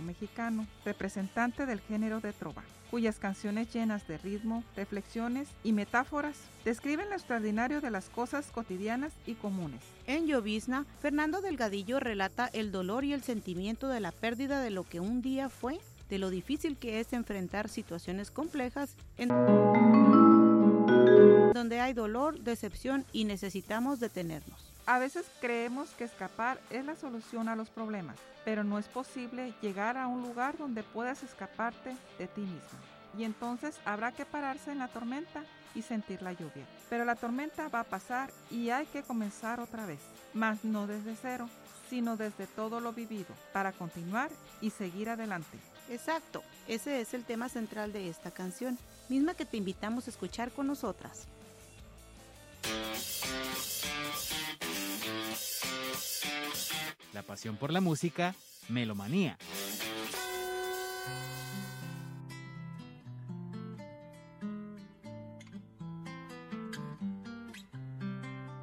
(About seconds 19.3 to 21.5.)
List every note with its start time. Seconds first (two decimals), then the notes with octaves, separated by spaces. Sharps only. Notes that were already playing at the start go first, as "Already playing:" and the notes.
Already playing: B2
19.47 G#3 D4
19.75 B2 A3
19.94 C#4
20.04 G#3 D4
20.13 E4
20.31 B2
20.60 G#3 D4
20.88 B2 F#4
21.07 G#4
21.16 G#3 D4